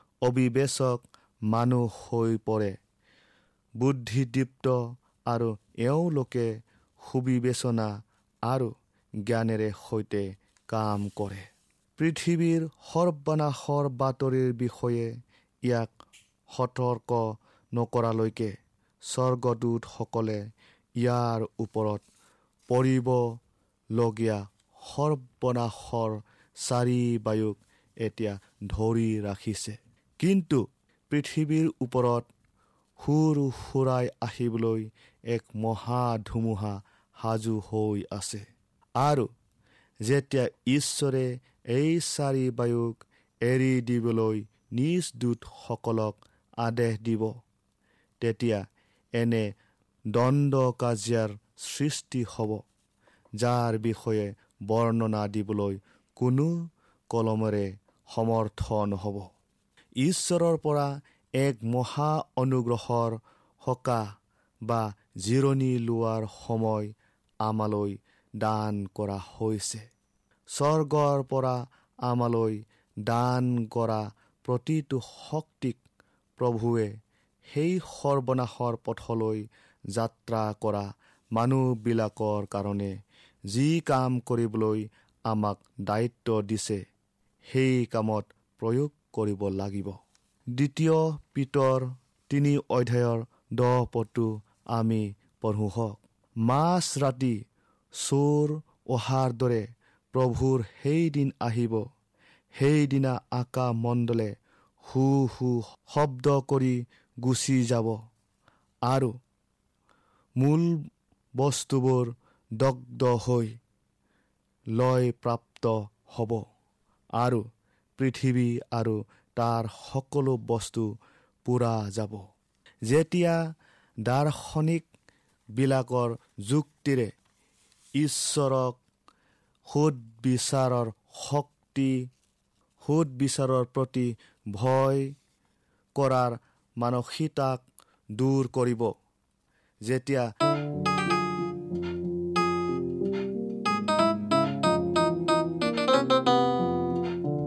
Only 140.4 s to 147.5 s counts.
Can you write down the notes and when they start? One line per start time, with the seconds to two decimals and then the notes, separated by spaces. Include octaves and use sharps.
140.41 D3 E4
140.73 F#2
140.86 G#4
140.98 G4
141.06 F3 G#4
141.38 F3
141.71 F2
142.03 F2
142.36 F2 G#4
142.69 C3
143.01 G3
143.34 A#3
143.66 G#2 G#4
143.88 D#4
143.99 G#2 E4
144.31 C#3 E4
144.63 F2 D#4
144.96 E3 D#4
145.28 E3 D#4
145.61 A#3 D4
145.78 D4
145.88 C4
145.94 C3 C#4
146.10 C4
146.26 C3 B3
146.59 F2
146.91 F3
147.24 D3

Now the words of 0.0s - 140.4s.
অবিবেচক মানুহ হৈ পৰে। বুদ্ধিদীপ্ত আৰু এওঁলোকে সুবিবেচনা আৰু জ্ঞানেৰে সৈতে কাম কৰে। পৃথিৱীৰ সৰ্বনাশৰ বাতৰিৰ বিষয়ে ইয়াক সতৰ্ক নকৰালৈকে স্বৰ্গদূতসকলে ইয়াৰ ওপৰত পৰিবলগীয়া সৰ্বনাশৰ চাৰি বায়ুক এতিয়া ধৰি ৰাখিছে। কিন্তু পৃথিৱীৰ ওপৰত সুৰ সুৰাই আহিবলৈ এক মহা ধুমুহা সাজু হৈ আছে। আৰু যেতিয়া ঈশ্বৰে এই চাৰি বায়ুক এৰি দিবলৈ নিজ দূতসকলক আদেশ দিব তেতিয়া এনে দণ্ড কাজিয়াৰ সৃষ্টি হ'ব যাৰ বিষয়ে বৰ্ণনা দিবলৈ কোনো কলমেৰে সমৰ্থ নহ'ব। ঈশ্বৰৰ পৰা এক মহা অনুগ্ৰহৰ সকাহ বা জিৰণি লোৱাৰ সময় আমালৈ দান কৰা হৈছে। স্বৰ্গৰ পৰা আমালৈ দান কৰা প্ৰতিটো শক্তিক প্ৰভুৱে সেই সৰ্বনাশৰ পথলৈ যাত্ৰা কৰা মানুহবিলাকৰ কাৰণে যি কাম কৰিবলৈ আমাক দায়িত্ব দিছে সেই কামত প্ৰয়োগ কৰিব লাগিব। দ্বিতীয় পিতৰ তিনি অধ্যায়ৰ দহ পদটো আমি পঢ়ো হওক। মাছ ৰাতি চোৰ অহাৰ দৰে প্ৰভুৰ সেইদিন আহিব। সেইদিনা আকাশমণ্ডলে হু হু শব্দ কৰি গুচি যাব। আৰু মূল বস্তুবোৰ দগ্ধ হৈ লয় প্ৰাপ্ত হ'ব। আৰু পৃথিৱী আৰু তাৰ সকলো বস্তু পূৰা যাব। যেতিয়া দাৰ্শনিকবিলাকৰ যুক্তিৰে ঈশ্বৰক সুদবিচাৰৰ শক্তি সুদবিচাৰৰ প্ৰতি ভয় কৰাৰ মানসিকতাক দূৰ কৰিব। যেতিয়া